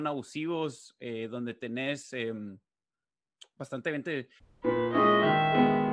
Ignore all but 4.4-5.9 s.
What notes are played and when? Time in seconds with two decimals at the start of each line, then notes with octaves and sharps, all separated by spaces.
4.64 A#2 B4
4.93 G#3 C#4 E4 D#5
5.22 D#3 E5
5.52 G#3 B3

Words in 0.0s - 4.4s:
abusivos, eh, donde tenés eh, bastante,